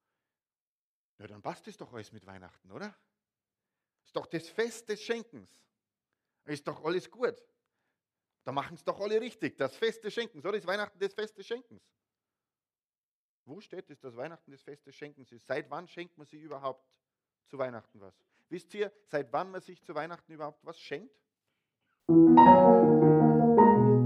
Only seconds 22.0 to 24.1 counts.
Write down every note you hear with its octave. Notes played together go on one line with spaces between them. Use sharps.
E3
B3
A#5
F#3 G#5
A#3
D#3
D#3
A#3
A#3
G#3 A#5
B2